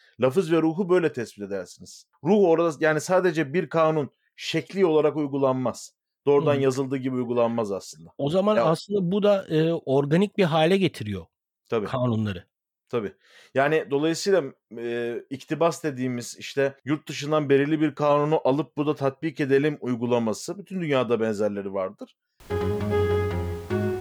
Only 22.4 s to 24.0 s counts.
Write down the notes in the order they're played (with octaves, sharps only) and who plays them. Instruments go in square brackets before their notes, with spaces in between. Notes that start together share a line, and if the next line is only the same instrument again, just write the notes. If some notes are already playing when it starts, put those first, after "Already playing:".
[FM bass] F#2 [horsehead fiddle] G#4
[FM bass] F#2
G#2
G#2
[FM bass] F#2 [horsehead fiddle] G#4
[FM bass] F#2
F2
[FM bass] G#2 [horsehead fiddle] F#4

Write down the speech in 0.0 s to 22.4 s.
Lafız ve ruhu böyle tespit edersiniz. Ruh orada yani sadece bir kanun şekli olarak uygulanmaz. Doğrudan Hı. yazıldığı gibi uygulanmaz aslında. O zaman Ya- aslında bu da e, organik bir hale getiriyor Tabii. kanunları. Tabii. Yani dolayısıyla e, iktibas dediğimiz işte yurt dışından belirli bir kanunu alıp burada tatbik edelim uygulaması bütün dünyada benzerleri vardır.